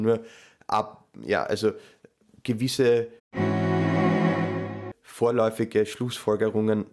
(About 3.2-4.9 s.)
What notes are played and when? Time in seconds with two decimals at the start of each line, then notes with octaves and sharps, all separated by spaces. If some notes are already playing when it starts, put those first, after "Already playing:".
3.35 G#2 E3 C4 C#4 F#4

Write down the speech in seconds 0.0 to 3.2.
nur ab, ja, also gewisse